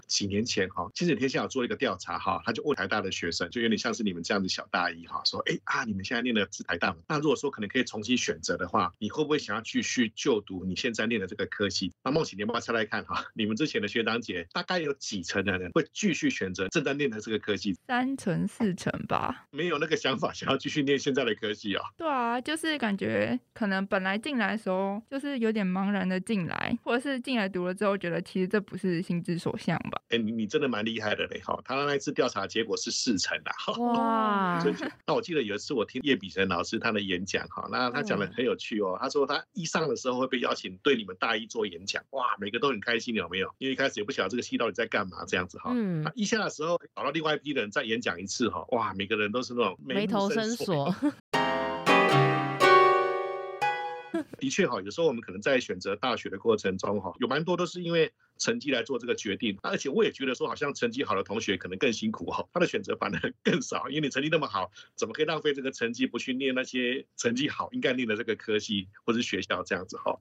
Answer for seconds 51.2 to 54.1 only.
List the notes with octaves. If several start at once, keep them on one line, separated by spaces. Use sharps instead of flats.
E2 G#3 C4 A#5
F#3 A#3 C#4 G4 B4 D#5
C#3 G3 D#4 G4
F#4 G4 A#4 C#5 D5
B4 G#5